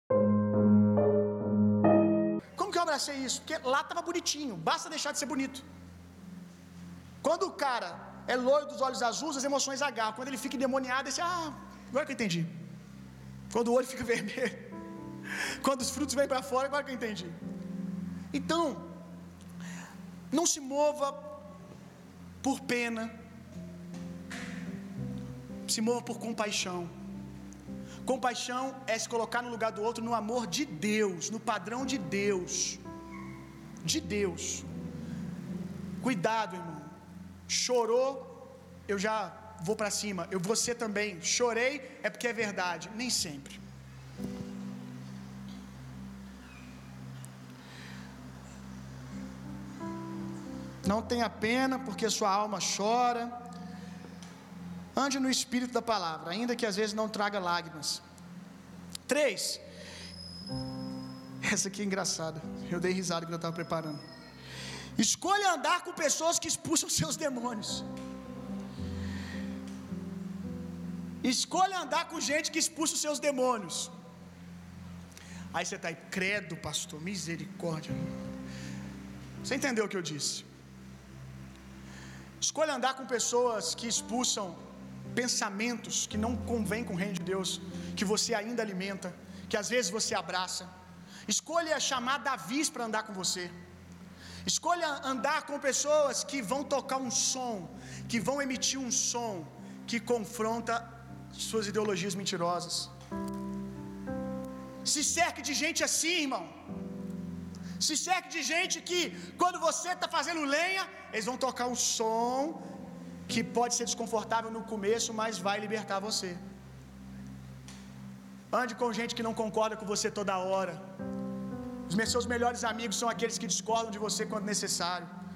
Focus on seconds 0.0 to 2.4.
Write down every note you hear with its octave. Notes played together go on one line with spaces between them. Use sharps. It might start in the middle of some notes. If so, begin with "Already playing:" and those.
G#2 C5
G#2
G#3 D5
G#2
E3 D#5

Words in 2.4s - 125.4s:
Como que eu abracei isso? Porque lá estava bonitinho, basta deixar de ser bonito. Quando o cara é loiro dos olhos azuis, as emoções agarram. Quando ele fica endemoniado, ele diz: Ah, agora que eu entendi. Quando o olho fica vermelho, quando os frutos vêm para fora, agora que eu entendi. Então, não se mova por pena, se mova por compaixão. Compaixão é se colocar no lugar do outro no amor de Deus, no padrão de Deus. De Deus. Cuidado, irmão. Chorou, eu já vou para cima. Eu você também. Chorei é porque é verdade, nem sempre. Não tenha pena porque sua alma chora. Ande no espírito da palavra, ainda que às vezes não traga lágrimas. Três. Essa aqui é engraçada. Eu dei risada quando eu estava preparando. Escolha andar com pessoas que expulsam seus demônios. Escolha andar com gente que expulsa os seus demônios. Aí você está aí, credo, pastor, misericórdia. Você entendeu o que eu disse? Escolha andar com pessoas que expulsam pensamentos que não convêm com o reino de Deus, que você ainda alimenta, que às vezes você abraça. Escolha chamar Davis para andar com você. Escolha andar com pessoas que vão tocar um som, que vão emitir um som que confronta suas ideologias mentirosas. Se cerque de gente assim, irmão. Se cerque de gente que, quando você está fazendo lenha, eles vão tocar um som que pode ser desconfortável no começo, mas vai libertar você. Ande com gente que não concorda com você toda hora. Os seus melhores amigos são aqueles que discordam de você quando necessário.